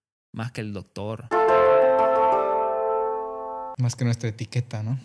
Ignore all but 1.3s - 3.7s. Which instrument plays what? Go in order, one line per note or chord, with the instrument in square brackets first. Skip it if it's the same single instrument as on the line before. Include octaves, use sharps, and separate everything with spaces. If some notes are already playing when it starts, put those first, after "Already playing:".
[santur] A3 F4 A4
A3 C5 E5
A3
C4
A3
A3
G3